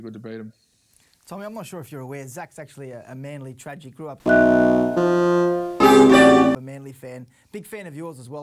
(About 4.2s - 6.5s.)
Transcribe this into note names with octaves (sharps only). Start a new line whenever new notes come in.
B1 D#5 E5 F#6
F3
C#2 C4 G4 G#4
A1 F#4 G4 D5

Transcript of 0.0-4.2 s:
good to beat them. Tommy, I'm not sure if you're aware, Zach's actually a, a, Manly tragic, grew up